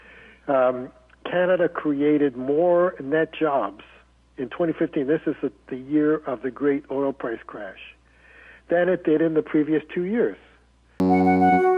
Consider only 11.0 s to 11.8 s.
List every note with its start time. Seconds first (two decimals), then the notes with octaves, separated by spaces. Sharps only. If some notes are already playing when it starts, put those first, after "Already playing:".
Already playing: F#2
11.08 F#5
11.24 F#5
11.40 F#5
11.51 F#2
11.56 F#4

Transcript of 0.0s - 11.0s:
um, Canada created more net jobs in 2015. This is the, the year of the great oil price crash than it did in the previous two years.